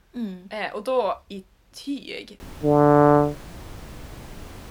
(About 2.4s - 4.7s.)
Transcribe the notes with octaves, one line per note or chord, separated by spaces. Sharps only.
D3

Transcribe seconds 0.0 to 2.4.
Mm. Eh, och då i tyg.